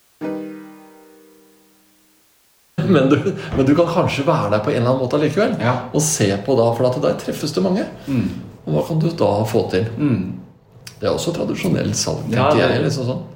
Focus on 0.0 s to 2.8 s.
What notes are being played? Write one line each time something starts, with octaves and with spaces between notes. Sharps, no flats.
D#3 G3 D#4 B4